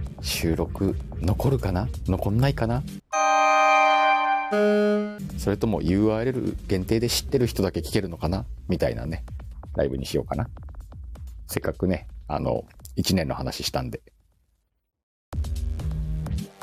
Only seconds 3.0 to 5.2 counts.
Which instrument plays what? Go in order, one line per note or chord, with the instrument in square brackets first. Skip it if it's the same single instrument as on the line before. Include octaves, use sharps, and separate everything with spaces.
[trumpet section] D4 G5 C6 [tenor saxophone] D#5
[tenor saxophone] G#3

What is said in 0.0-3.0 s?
収録残るかな？残んないかな？